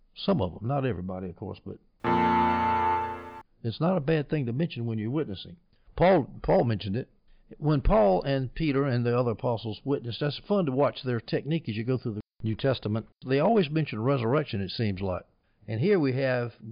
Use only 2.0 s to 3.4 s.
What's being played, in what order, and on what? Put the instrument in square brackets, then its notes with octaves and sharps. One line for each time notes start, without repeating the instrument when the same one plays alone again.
[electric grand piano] F2 A#2 [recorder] A5